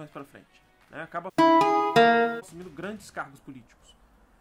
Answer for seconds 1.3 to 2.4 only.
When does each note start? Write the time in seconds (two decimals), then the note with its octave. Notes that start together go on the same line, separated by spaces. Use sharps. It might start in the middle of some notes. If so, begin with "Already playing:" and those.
1.38 E4
1.61 G#4
1.96 A#3